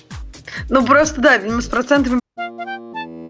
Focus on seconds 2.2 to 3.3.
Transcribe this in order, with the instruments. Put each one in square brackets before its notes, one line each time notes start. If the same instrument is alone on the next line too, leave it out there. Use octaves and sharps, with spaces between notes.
[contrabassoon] A#2 [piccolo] F5
[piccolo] F5
G5
[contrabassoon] E2 [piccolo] A5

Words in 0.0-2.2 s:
Ну, просто, да, с процентами